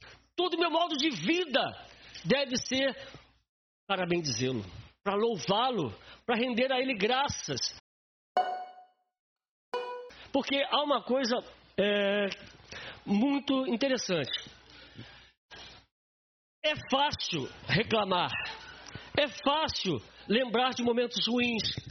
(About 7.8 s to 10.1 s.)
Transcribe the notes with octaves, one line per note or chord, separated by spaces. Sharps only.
F#5
B4